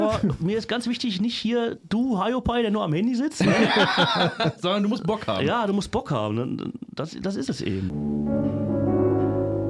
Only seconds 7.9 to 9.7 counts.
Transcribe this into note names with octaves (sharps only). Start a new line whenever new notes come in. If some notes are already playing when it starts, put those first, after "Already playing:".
Already playing: D2 D3
D3
C#4
G#1 D4
D4
G#2
C#4 E4
G#1
D4 F#4
C#4 E4
C#4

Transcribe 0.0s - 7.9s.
Aber mir ist ganz wichtig, nicht hier du, Hayopai, der nur am Handy sitzt. Ne? Sondern du musst Bock haben. ja, du musst Bock haben. Ne? Das, das ist es eben.